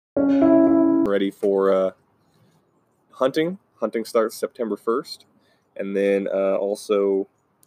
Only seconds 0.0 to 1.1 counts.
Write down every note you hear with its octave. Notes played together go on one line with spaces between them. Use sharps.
C#4
E4
E4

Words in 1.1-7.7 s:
ready for uh, hunting. Hunting starts September 1st. And then uh, also,